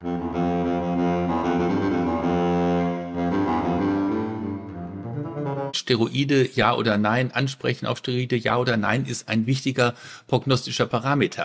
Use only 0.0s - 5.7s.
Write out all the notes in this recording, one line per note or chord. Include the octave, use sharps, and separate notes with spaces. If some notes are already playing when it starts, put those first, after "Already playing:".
F2
E2
F2
F2
F2
F2
E2
F2
F2
G2
G2
F2
E2
F2
F2
G2
E2
F2
G2
A2
G2
F2
G2
A#2
D3
E3
D3
C#3
C#3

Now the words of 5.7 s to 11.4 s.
Steroide, ja oder nein, ansprechen auf Steroide, ja oder nein, ist ein wichtiger prognostischer Parameter.